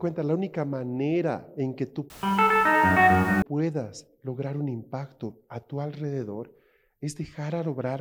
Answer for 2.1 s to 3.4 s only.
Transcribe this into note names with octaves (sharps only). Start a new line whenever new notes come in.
G3
A4
A4
D#4
F#2
F#4
F#2
G2